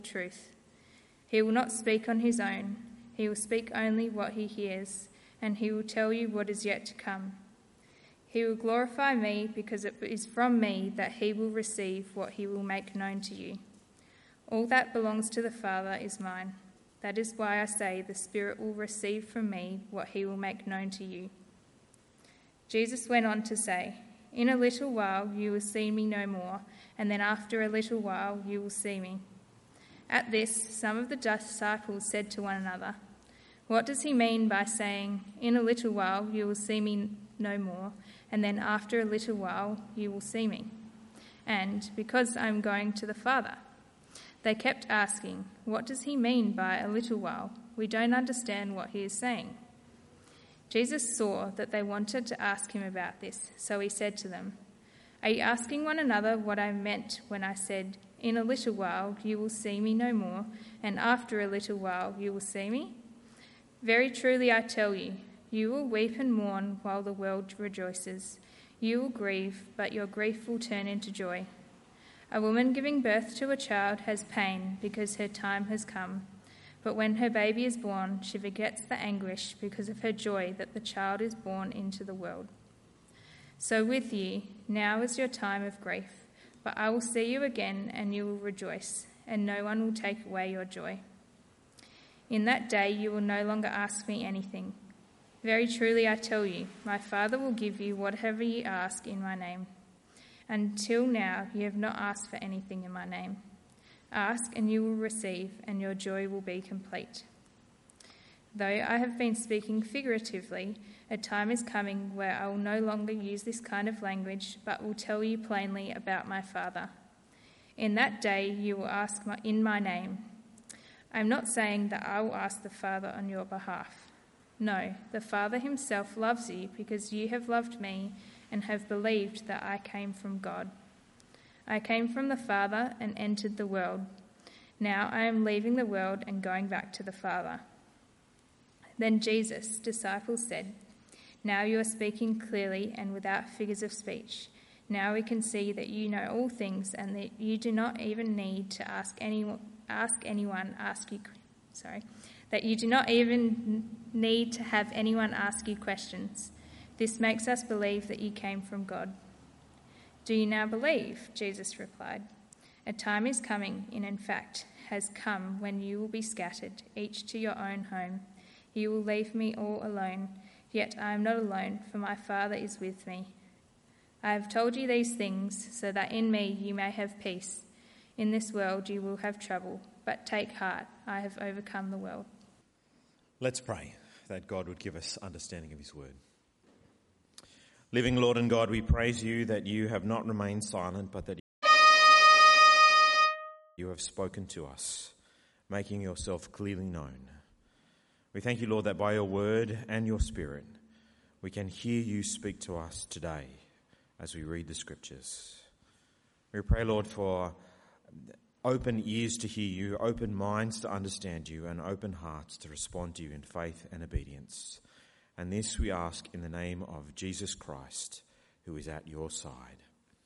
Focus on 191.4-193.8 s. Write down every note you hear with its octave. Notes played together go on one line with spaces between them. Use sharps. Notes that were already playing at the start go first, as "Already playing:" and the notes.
D#5 D#6